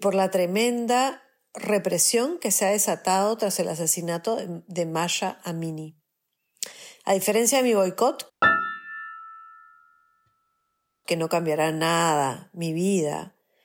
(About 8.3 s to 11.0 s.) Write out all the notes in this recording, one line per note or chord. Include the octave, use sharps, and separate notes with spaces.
E6 F6 A6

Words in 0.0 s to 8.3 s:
por la tremenda represión que se ha desatado tras el asesinato de Masha Amini. A diferencia de mi boicot,